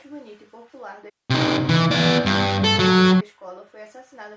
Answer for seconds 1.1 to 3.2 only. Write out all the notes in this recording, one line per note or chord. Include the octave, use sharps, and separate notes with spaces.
C3 D#4
E3
B3 D5
G2
A4
F#3